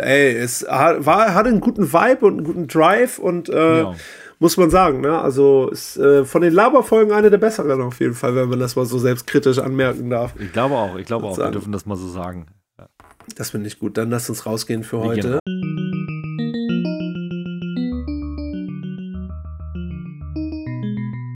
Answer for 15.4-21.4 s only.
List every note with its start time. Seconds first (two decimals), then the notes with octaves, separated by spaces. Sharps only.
15.47 F#3
15.63 D#3
15.77 F#3
15.93 D#3
16.08 D#3
16.24 D#3
16.39 A#3
16.54 A#3
16.69 F3
16.85 D#4
17.00 F3
17.15 F3
17.31 F3
17.46 F3
17.62 F3
17.76 B3
17.92 D2
18.08 D4
18.22 D2
18.38 D4
18.53 F#3
18.68 D3
18.83 F#3
18.98 F#3
19.14 D#2
19.29 D#2
19.45 D#2
19.60 D#2
19.75 F3
19.91 D3
20.05 D3
20.21 D#2
20.36 D#4
20.52 D#4
20.66 B2
20.83 G#3
20.97 B2
21.13 B2